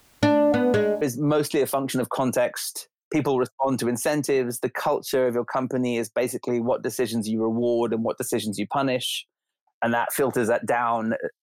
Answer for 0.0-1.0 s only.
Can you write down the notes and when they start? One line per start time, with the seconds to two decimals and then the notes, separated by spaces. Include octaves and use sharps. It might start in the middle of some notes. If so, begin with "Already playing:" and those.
0.23 D4
0.54 B3
0.74 G#3